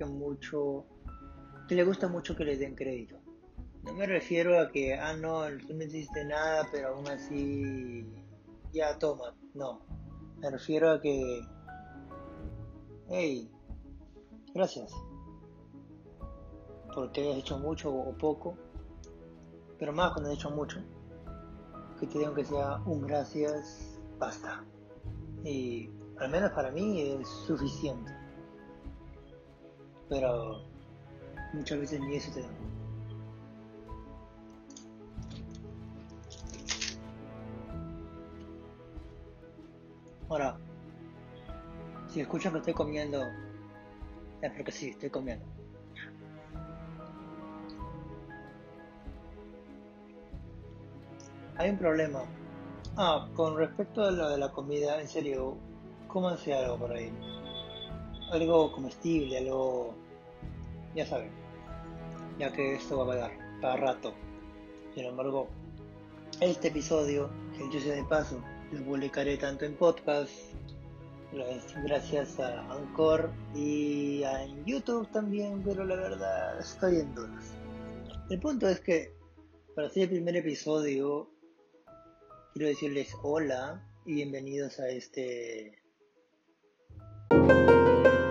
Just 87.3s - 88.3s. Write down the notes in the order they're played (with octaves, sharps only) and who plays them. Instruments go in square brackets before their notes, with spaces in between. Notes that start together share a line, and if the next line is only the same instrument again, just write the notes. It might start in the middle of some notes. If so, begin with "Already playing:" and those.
[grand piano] F2 C3 D#3 G#3 C#4 [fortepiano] A#4
[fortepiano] C5
A#4
B4
C5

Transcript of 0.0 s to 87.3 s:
que mucho, que le gusta mucho que le den crédito. No me refiero a que, ah, no, tú no hiciste nada, pero aún así, ya toma. No, me refiero a que, hey, gracias. Porque hayas hecho mucho o poco, pero más cuando has hecho mucho que te digan que sea un gracias, basta. Y al menos para mí es suficiente. Pero muchas veces ni eso te dan. Ahora, si escuchan que estoy comiendo, es porque sí, estoy comiendo. Hay un problema. Ah, con respecto a lo de la comida, en serio, cómanse algo por ahí. Algo comestible, algo... Ya saben. Ya que esto va a quedar para rato. Sin embargo, este episodio, el yo de paso, lo publicaré tanto en podcast, gracias a Anchor y a YouTube también, pero la verdad estoy en dudas. El punto es que para hacer el primer episodio Quiero decirles hola y bienvenidos a este...